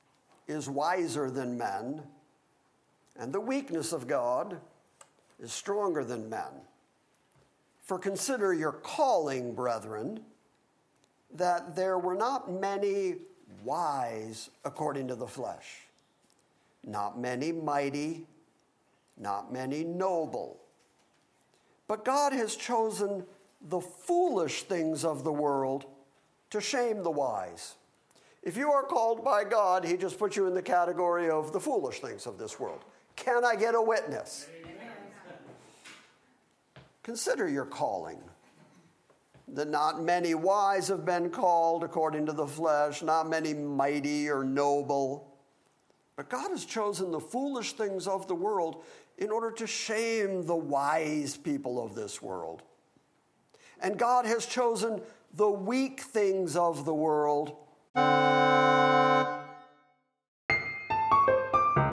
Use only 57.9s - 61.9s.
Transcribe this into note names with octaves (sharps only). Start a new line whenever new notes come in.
D3 C4 F#5
C7
A5
C#6
C5
D6
C#2